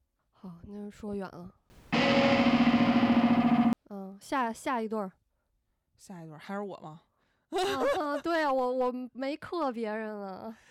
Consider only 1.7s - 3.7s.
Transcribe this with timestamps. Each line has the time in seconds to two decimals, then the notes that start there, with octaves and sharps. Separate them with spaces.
1.94 A#3 B3 C#4 B4 C#5